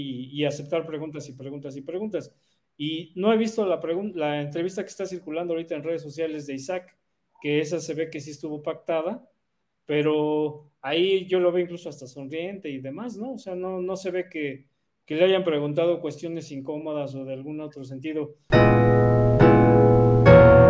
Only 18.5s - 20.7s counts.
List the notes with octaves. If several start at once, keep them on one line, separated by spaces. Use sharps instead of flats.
A#2 G#3 B3 E4 D#5
A#2 G#3 B3 E4
E2 B2 A#3 C#5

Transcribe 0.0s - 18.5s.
y, aceptar preguntas y preguntas y preguntas. Y no he visto la, la entrevista que está circulando ahorita en redes sociales de Isaac, que esa se ve que sí estuvo pactada, pero ahí yo lo veo incluso hasta sonriente y demás, ¿no? O sea, no, no se ve que, que le hayan preguntado cuestiones incómodas o de algún otro sentido